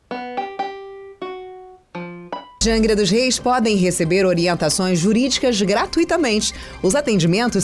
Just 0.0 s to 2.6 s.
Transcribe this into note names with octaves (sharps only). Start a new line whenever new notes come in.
B3
G4
G4
F#4
F3
B5